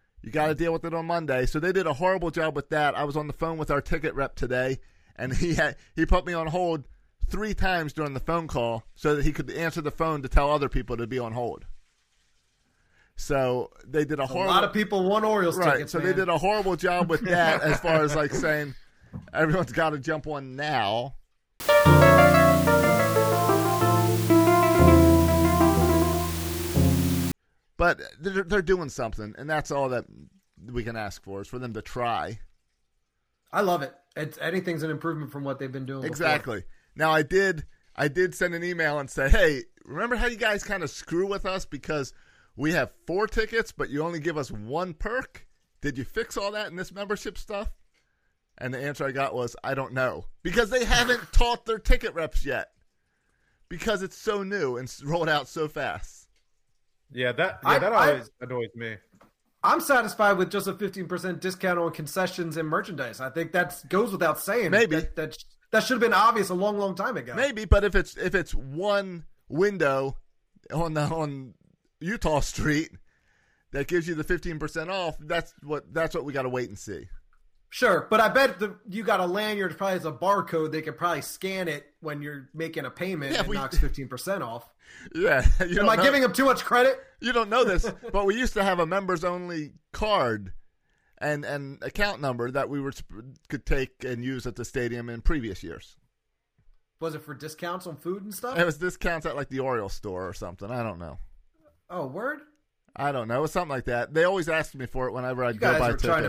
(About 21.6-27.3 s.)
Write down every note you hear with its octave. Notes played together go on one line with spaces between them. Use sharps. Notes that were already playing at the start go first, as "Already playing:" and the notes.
A#4 D5
F2 D3 F3 A#4 D5
C#5 E5
D5 F5
C#5 E5
A#4 D5
A2 E3 D5 F5
C#5 E5
A4 C#5
F4 A4
E4 G4
F4
A2 F3 F4 A4
E4
F4
E4
E2 C#3 F3 F4
E4
E4
F4
E4 G4
E2 E3 F4
E4
F4
F4
F2 C#3 F3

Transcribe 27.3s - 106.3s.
But they're, they're doing something, and that's all that we can ask for is for them to try. I love it. It's anything's an improvement from what they've been doing. before. Exactly. Now I did I did send an email and say, "Hey, remember how you guys kind of screw with us because we have four tickets but you only give us one perk? Did you fix all that in this membership stuff?" And the answer I got was, "I don't know." Because they haven't taught their ticket reps yet. Because it's so new and rolled out so fast. Yeah, that yeah, I- that I- always annoys me. I'm satisfied with just a 15% discount on concessions and merchandise. I think that goes without saying. Maybe. that that, that should have been obvious a long, long time ago. Maybe, but if it's if it's one window on the on Eutaw Street that gives you the 15% off, that's what that's what we got to wait and see. Sure, but I bet the, you got a lanyard probably has a barcode. They could probably scan it when you're making a payment Yeah, knocks 15% off. Yeah, Am I know- giving them too much credit? You don't know this, but we used to have a members only card and and account number that we were could take and use at the stadium in previous years. Was it for discounts on food and stuff? It was discounts at like the Oriole store or something. I don't know. Oh, word! I don't know. It was something like that. They always asked me for it whenever I'd You go guys buy are trying to